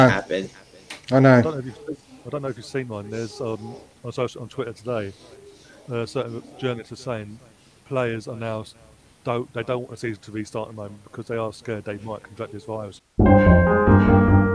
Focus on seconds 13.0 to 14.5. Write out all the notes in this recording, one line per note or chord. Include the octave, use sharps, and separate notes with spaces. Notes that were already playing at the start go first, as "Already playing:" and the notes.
G#2
G2 C5
F2 C5
G#3
G2 A#3
G2 A#3
G2 A#3